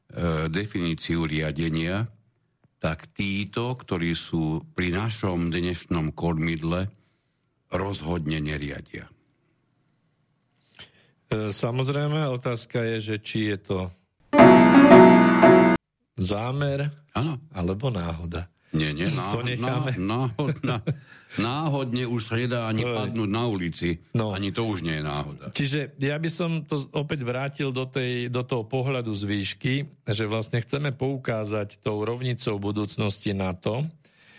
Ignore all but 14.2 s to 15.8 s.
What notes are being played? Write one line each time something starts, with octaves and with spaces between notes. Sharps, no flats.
D4
C#2 B2 F#3 E4
C#4
D4
C#2 B2 F#3 E4
C#2 B2 F#3 E4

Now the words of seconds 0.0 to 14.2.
definíciu riadenia, tak títo, ktorí sú pri našom dnešnom kormidle, rozhodne neriadia. E, samozrejme, otázka je, že či je to